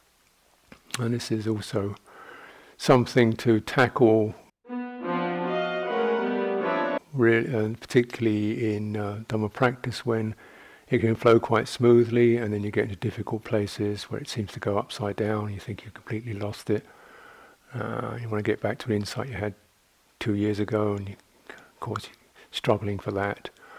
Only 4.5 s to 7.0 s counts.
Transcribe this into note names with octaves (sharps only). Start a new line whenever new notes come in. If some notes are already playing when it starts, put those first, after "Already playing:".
B3
F3 B3 C4 D4 F4
F#4 D#5 F5
G#3 A3 C#4 A#4 B4 F#5
G3 A3 B3
F3 C4 D4 B4 C#5 E5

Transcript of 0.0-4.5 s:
And this is also something to tackle,